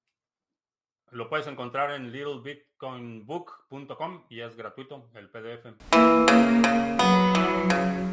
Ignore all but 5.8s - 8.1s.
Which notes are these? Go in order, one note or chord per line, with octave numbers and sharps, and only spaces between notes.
E3 A#3
C#3 A#3
C#3
F#3 B3
E3
C#3